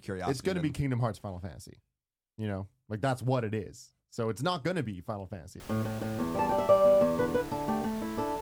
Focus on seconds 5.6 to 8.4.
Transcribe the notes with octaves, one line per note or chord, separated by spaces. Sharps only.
A2
A2
A2
E2
G3 A5
G3 G5
E5
G3 D5
E2
E2
D3 B4
E4 B4
D3 A4
A3 G4
A3
E4
D4 A4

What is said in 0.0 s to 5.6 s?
curiosity. it's going to be Kingdom Hearts Final Fantasy. You know, like that's what it is. So it's not going to be Final Fantasy.